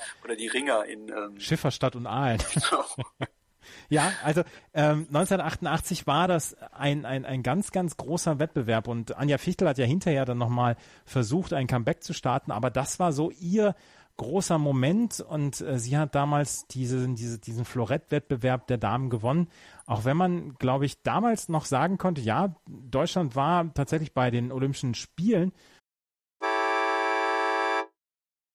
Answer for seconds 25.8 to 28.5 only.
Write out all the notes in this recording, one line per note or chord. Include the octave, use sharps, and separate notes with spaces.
E4 G4 A4 C#5 D6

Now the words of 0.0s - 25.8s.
Oder die Ringer in ähm, Schifferstadt und Aalen. Genau. ja, also ähm, 1988 war das ein, ein, ein ganz, ganz großer Wettbewerb und Anja Fichtel hat ja hinterher dann nochmal versucht, ein Comeback zu starten, aber das war so ihr großer Moment und äh, sie hat damals diese, diese, diesen Florett-Wettbewerb der Damen gewonnen. Auch wenn man, glaube ich, damals noch sagen konnte, ja, Deutschland war tatsächlich bei den Olympischen Spielen